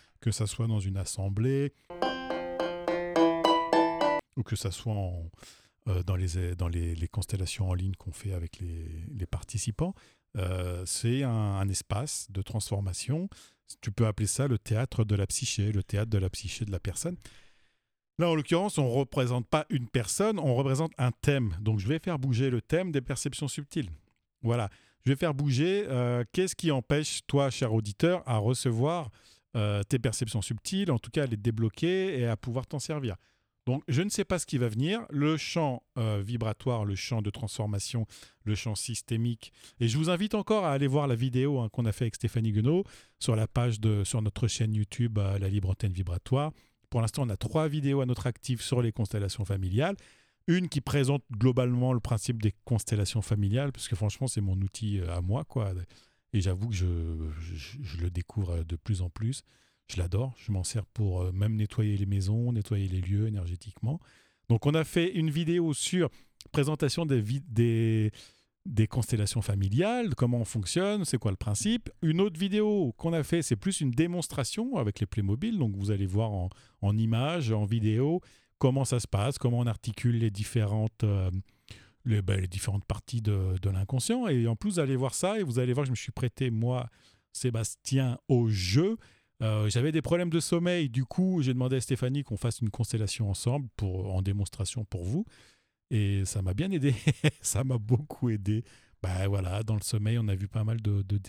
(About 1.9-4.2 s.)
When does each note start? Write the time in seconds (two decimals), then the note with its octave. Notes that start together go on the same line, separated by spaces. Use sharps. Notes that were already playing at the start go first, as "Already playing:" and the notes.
Already playing: F3
2.02 C4
2.30 F3
2.60 F3
2.88 F3
3.16 E3
3.44 E3 B5
3.73 E3 A5
4.01 D4 B5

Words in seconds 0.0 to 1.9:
que ça soit dans une assemblée